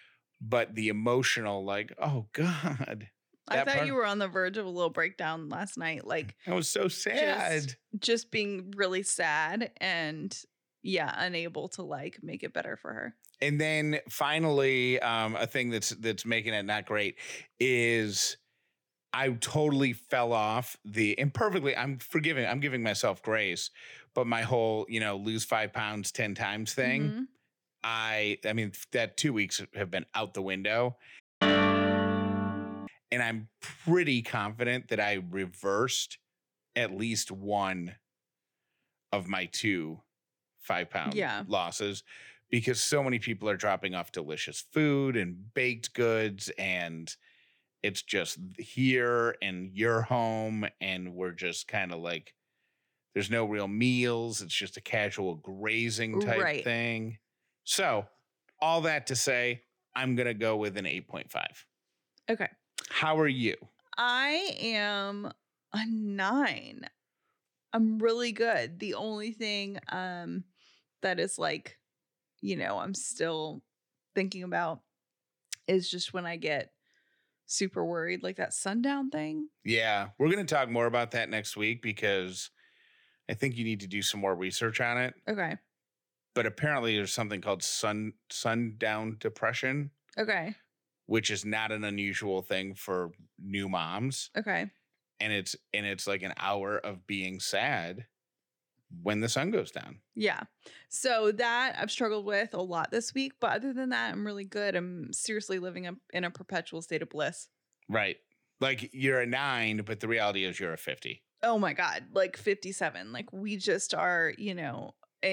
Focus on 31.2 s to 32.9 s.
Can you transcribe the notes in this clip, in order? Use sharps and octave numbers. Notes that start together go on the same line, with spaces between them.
G2 A3 D4 D5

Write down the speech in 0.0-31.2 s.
but the emotional, like, oh God, I thought part- you were on the verge of a little breakdown last night, like I was so sad. just just being really sad and yeah, unable to like make it better for her. And then finally, um, a thing that's that's making it not great is I totally fell off the imperfectly. I'm forgiving. I'm giving myself grace, but my whole you know lose five pounds ten times thing. Mhm. I I mean that two weeks have been out the window,